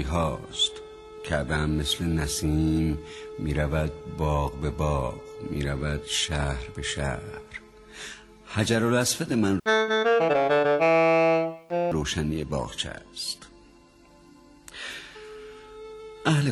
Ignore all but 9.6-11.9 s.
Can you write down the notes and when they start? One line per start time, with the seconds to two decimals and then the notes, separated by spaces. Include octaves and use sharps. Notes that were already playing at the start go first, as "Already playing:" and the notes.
9.66 A3
9.89 A3
10.05 A#3
10.20 E3
10.30 D3
10.34 C#3
10.49 D3
10.64 D3
10.80 E3
11.71 F3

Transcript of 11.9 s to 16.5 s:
روشنی باغچه است. اهل